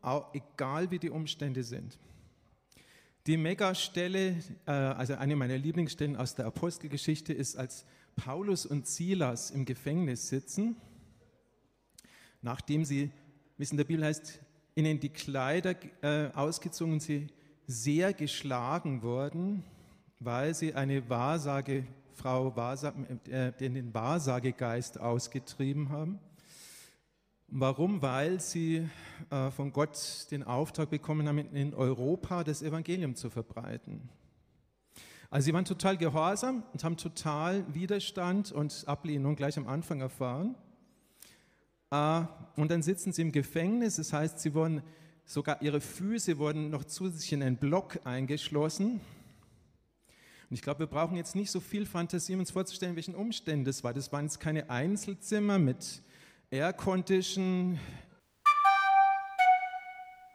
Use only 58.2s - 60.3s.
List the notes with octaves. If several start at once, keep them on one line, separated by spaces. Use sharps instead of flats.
D6
G5
F#5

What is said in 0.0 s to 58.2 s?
egal wie die Umstände sind. Die Megastelle, äh, also eine meiner Lieblingsstellen aus der Apostelgeschichte, ist, als Paulus und Silas im Gefängnis sitzen, nachdem sie, wie es in der Bibel heißt, ihnen die Kleider äh, ausgezogen, sie sehr geschlagen wurden, weil sie eine Wahrsage Frau Wahrsag, äh, den Wahrsagegeist ausgetrieben haben. Warum? Weil sie äh, von Gott den Auftrag bekommen haben, in Europa das Evangelium zu verbreiten. Also sie waren total gehorsam und haben total Widerstand und Ablehnung gleich am Anfang erfahren. Äh, und dann sitzen sie im Gefängnis, das heißt, sie wurden sogar ihre Füße wurden noch zusätzlich in einen Block eingeschlossen und ich glaube, wir brauchen jetzt nicht so viel Fantasie, um uns vorzustellen, welchen Umständen das war. Das waren jetzt keine Einzelzimmer mit Aircondition,